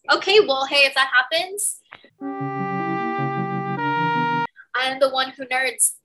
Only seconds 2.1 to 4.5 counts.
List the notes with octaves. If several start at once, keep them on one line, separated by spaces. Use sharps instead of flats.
C#4 G4
C#3
F#3
E4
A#3
C#3
F#3
C#3
D4 A#4
E3
B3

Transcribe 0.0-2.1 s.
Okay. Well, hey, if that happens,